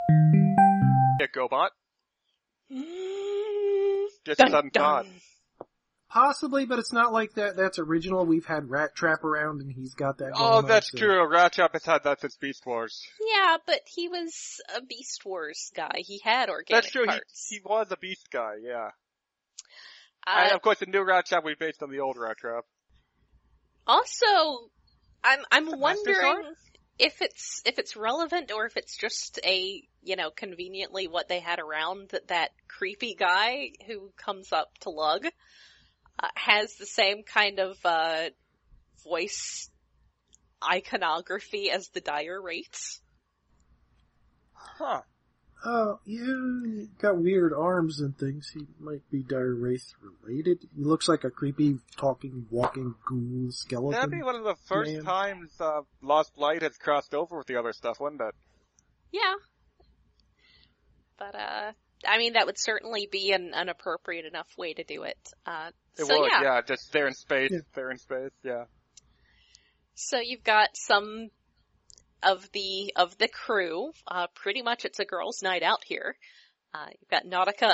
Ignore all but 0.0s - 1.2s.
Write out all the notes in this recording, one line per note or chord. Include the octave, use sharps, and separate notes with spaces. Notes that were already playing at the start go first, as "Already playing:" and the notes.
Already playing: F5
D#3
G3
G3 G5
C3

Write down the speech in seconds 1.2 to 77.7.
a GoBot? Mm, Just a dun, sudden thought. dun. Possibly, but it's not like that. That's original. We've had Rat Trap around, and he's got that. Oh, going on, that's so- true. Trap has had that since Beast Wars. Yeah, but he was a Beast Wars guy. He had organic That's true. He, parts. he was a Beast guy, yeah. Uh, and of course, the new Rat Trap was based on the old Rat Trap. Also, I'm I'm Master wondering if it's if it's relevant or if it's just a you know conveniently what they had around that that creepy guy who comes up to Lug uh, has the same kind of uh, voice iconography as the Dire Wraiths. Huh. Oh, yeah, got weird arms and things. He might be Dire Wraith related. He looks like a creepy, talking, walking ghoul skeleton. That'd be one of the first Man. times uh, Lost Light has crossed over with the other stuff, wouldn't it? Yeah, but uh, I mean that would certainly be an, an appropriate enough way to do it. Uh, It so would, yeah, yeah. Just they're in space. Yeah. They're in space, yeah. So you've got some of the of the crew. Uh, pretty much, it's a girls' night out here. Uh, you've got Nautica